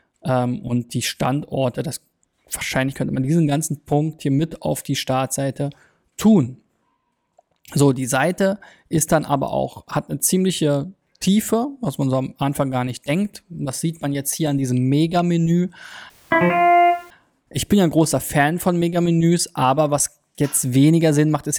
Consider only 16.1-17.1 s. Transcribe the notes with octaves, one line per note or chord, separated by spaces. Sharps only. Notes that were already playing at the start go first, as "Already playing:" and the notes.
E4
F3
F4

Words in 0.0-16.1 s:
ähm, und die Standorte, das wahrscheinlich könnte man diesen ganzen Punkt hier mit auf die Startseite tun. So, die Seite ist dann aber auch, hat eine ziemliche Tiefe, was man so am Anfang gar nicht denkt. Das sieht man jetzt hier an diesem Mega-Menü.